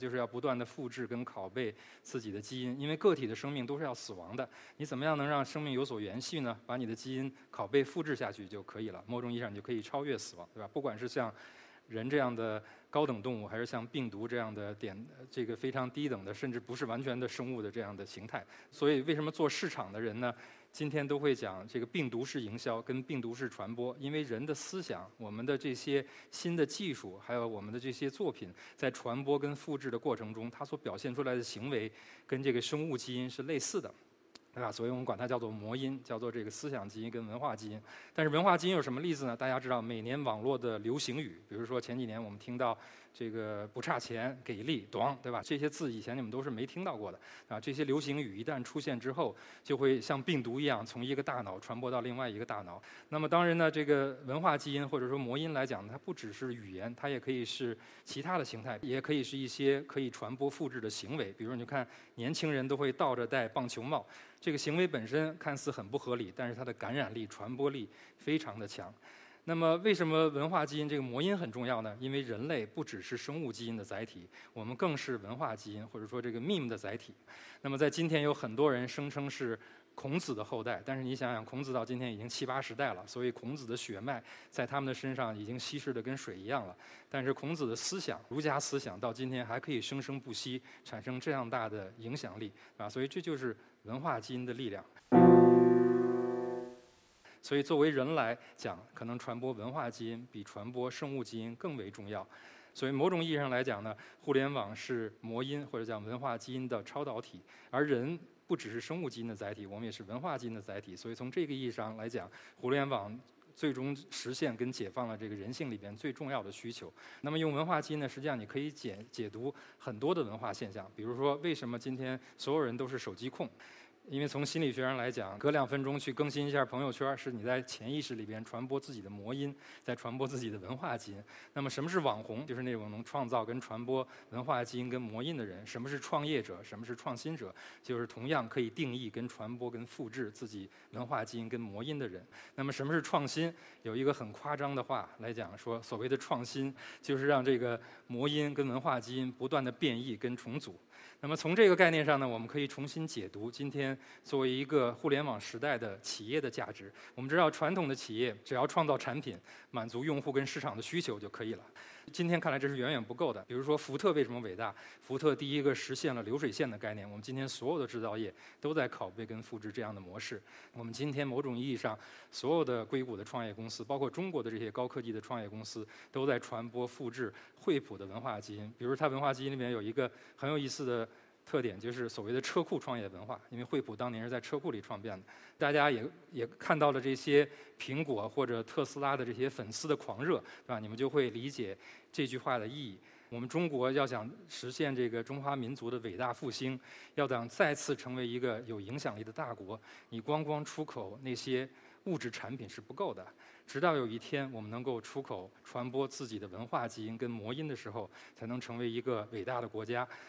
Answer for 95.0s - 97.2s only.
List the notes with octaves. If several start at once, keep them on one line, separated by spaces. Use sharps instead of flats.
B2 F3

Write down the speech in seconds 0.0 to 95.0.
就是要不断的复制跟拷贝自己的基因，因为个体的生命都是要死亡的。你怎么样能让生命有所延续呢？把你的基因拷贝复制下去就可以了。某种意义上，你就可以超越死亡，对吧？不管是像人这样的高等动物，还是像病毒这样的点这个非常低等的，甚至不是完全的生物的这样的形态。所以，为什么做市场的人呢？今天都会讲这个病毒式营销跟病毒式传播，因为人的思想、我们的这些新的技术，还有我们的这些作品，在传播跟复制的过程中，它所表现出来的行为，跟这个生物基因是类似的。对吧？所以我们管它叫做魔音，叫做这个思想基因跟文化基因。但是文化基因有什么例子呢？大家知道，每年网络的流行语，比如说前几年我们听到这个不差钱、给力、短，对吧？这些字以前你们都是没听到过的啊。这些流行语一旦出现之后，就会像病毒一样从一个大脑传播到另外一个大脑。那么当然呢，这个文化基因或者说魔音来讲，它不只是语言，它也可以是其他的形态，也可以是一些可以传播复制的行为。比如你就看，年轻人都会倒着戴棒球帽。这个行为本身看似很不合理，但是它的感染力、传播力非常的强。那么，为什么文化基因这个魔音很重要呢？因为人类不只是生物基因的载体，我们更是文化基因或者说这个 meme 的载体。那么，在今天有很多人声称是。孔子的后代，但是你想想，孔子到今天已经七八十代了，所以孔子的血脉在他们的身上已经稀释的跟水一样了。但是孔子的思想，儒家思想到今天还可以生生不息，产生这样大的影响力啊！所以这就是文化基因的力量。